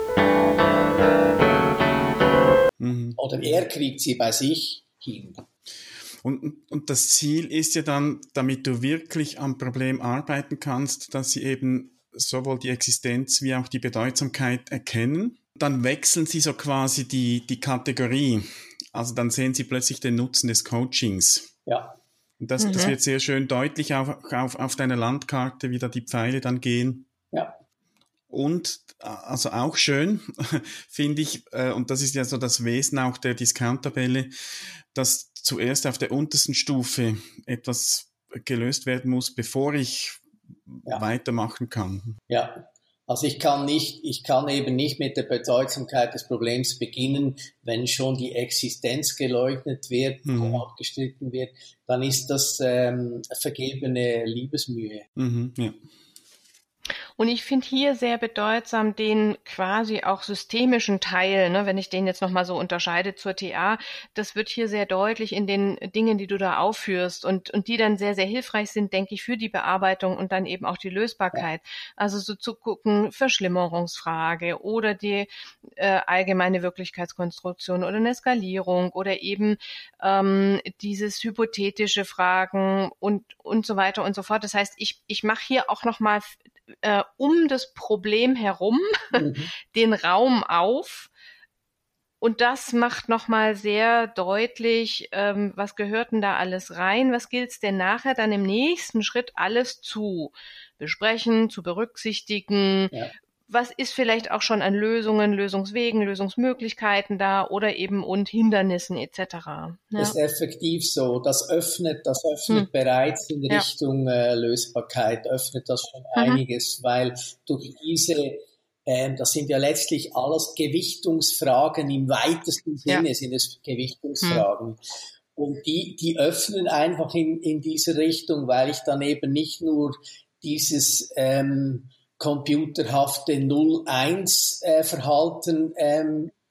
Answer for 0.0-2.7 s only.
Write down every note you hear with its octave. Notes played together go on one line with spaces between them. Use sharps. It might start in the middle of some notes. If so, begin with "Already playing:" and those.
Already playing: A4
B4
G2 E3 A3
G2 E3 A3 C5
B4
G2 E3 A3 A#4
D#2 C#3 F#3 A3 A4
D#2 C#3 F#3 A3
D#2 C#3 F#3 A3 B4
C5
C5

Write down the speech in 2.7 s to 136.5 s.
Mhm. Oder er kriegt sie bei sich hin. Und, und das Ziel ist ja dann, damit du wirklich am Problem arbeiten kannst, dass sie eben sowohl die Existenz wie auch die Bedeutsamkeit erkennen. Dann wechseln sie so quasi die, die Kategorie. Also dann sehen sie plötzlich den Nutzen des Coachings. Ja. Und das, mhm. das wird sehr schön deutlich auf, auf, auf deiner Landkarte, wie da die Pfeile dann gehen. Ja. Und also auch schön, finde ich, äh, und das ist ja so das Wesen auch der Discount-Tabelle, dass zuerst auf der untersten Stufe etwas gelöst werden muss, bevor ich ja. weitermachen kann. Ja, also ich kann nicht, ich kann eben nicht mit der Bedeutsamkeit des Problems beginnen, wenn schon die Existenz geleugnet wird, mhm. abgestritten wird, dann ist das ähm, vergebene Liebesmühe. Mhm, ja. Und ich finde hier sehr bedeutsam den quasi auch systemischen Teil, ne, wenn ich den jetzt nochmal so unterscheide zur TA, das wird hier sehr deutlich in den Dingen, die du da aufführst und, und die dann sehr, sehr hilfreich sind, denke ich, für die Bearbeitung und dann eben auch die Lösbarkeit. Also so zu gucken, Verschlimmerungsfrage oder die äh, allgemeine Wirklichkeitskonstruktion oder eine Skalierung oder eben ähm, dieses hypothetische Fragen und, und so weiter und so fort. Das heißt, ich, ich mache hier auch nochmal äh, um das Problem herum mhm. den Raum auf. Und das macht nochmal sehr deutlich, ähm, was gehört denn da alles rein? Was gilt denn nachher dann im nächsten Schritt alles zu besprechen, zu berücksichtigen? Ja was ist vielleicht auch schon an Lösungen, Lösungswegen, Lösungsmöglichkeiten da oder eben und Hindernissen etc. Ja. Ist effektiv so. Das öffnet, das öffnet hm. bereits in ja. Richtung äh, Lösbarkeit, öffnet das schon mhm. einiges, weil durch diese ähm, das sind ja letztlich alles Gewichtungsfragen im weitesten Sinne ja. sind es Gewichtungsfragen. Hm. Und die, die öffnen einfach in, in diese Richtung, weil ich dann eben nicht nur dieses ähm, computerhafte 0-1-Verhalten äh, ähm,